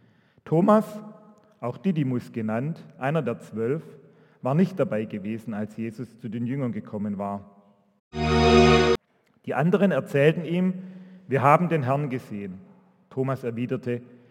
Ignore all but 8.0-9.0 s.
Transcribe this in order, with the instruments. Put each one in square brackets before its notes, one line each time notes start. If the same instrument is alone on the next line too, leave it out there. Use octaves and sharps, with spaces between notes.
[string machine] D#2 A#3 F#4 D#6